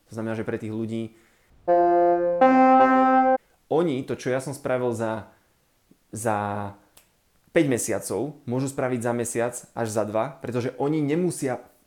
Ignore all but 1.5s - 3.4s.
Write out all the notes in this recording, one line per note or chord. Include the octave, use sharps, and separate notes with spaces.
F3
C4
C4